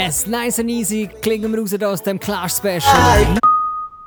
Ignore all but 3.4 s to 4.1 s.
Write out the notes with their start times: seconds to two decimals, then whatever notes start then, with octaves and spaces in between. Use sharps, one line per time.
3.43 D#6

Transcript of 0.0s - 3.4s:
Yes, nice and easy. Klingen wir raus aus dem Clash Special.